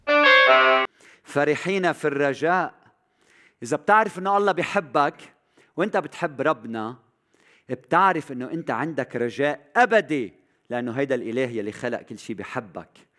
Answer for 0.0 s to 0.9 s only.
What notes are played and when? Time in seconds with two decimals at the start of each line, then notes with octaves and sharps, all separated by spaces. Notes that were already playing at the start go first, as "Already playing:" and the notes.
0.07 D4
0.24 C5 C#5
0.48 C3